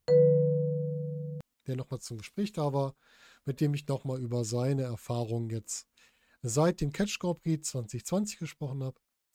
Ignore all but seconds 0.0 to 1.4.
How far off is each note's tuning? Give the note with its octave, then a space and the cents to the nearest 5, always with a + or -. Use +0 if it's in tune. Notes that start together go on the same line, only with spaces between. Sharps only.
D3 +35 F3 +0 B4 +0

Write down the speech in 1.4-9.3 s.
der nochmal zum Gespräch da war, mit dem ich nochmal über seine Erfahrungen jetzt seit dem Catch Grand Prix 2020 gesprochen habe.